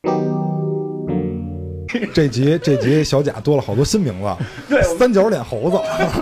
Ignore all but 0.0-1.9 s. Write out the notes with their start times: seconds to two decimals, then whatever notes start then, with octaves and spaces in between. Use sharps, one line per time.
0.04 D#3 F#3 B3 D#4 G4
1.07 F2 D3 F#3 A#3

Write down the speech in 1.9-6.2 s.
这集这集小贾多了好多新名字，对三角脸猴子、